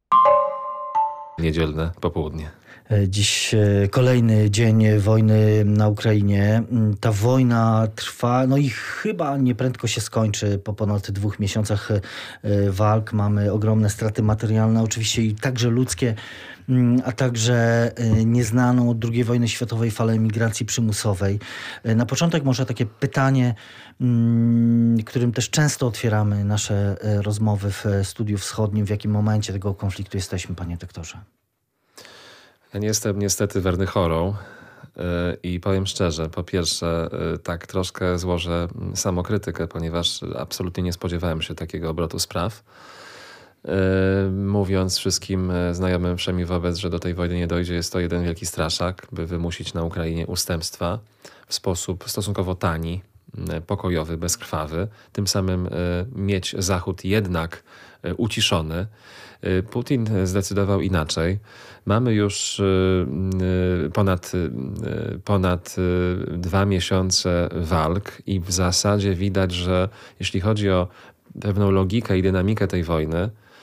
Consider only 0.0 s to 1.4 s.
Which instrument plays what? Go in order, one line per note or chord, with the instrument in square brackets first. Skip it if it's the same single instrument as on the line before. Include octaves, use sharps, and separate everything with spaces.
[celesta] C6 [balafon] D6
[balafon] C#5 D5 G#5
A5